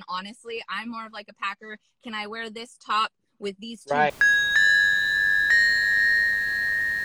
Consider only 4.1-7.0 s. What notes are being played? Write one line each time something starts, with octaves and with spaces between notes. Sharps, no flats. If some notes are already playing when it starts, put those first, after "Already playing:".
G#6
A6
A#6